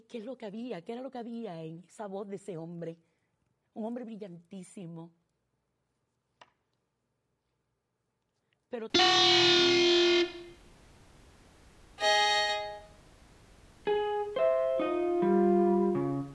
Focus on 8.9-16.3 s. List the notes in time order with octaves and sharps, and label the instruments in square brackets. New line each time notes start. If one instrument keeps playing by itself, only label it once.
[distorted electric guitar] F4 F#5
[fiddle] G#4 D#5
[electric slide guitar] G#4
C5 E5
[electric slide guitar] D#4 D#5 [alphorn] F4
[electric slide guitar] G3
C#3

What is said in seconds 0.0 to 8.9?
qué es lo que había? ¿Qué era lo que había en esa voz de ese hombre? Un hombre brillantísimo. Pero